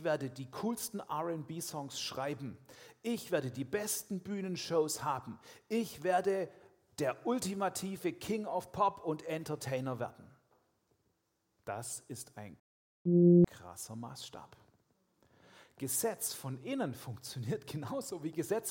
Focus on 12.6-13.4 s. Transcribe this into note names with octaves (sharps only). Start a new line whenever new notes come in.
F3